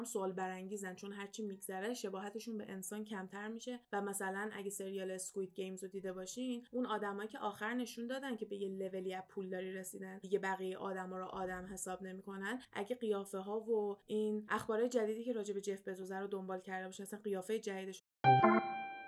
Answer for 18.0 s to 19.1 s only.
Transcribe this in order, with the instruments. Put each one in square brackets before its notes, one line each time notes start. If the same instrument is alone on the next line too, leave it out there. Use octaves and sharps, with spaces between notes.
[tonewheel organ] C3 [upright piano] G5
[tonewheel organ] A3 F4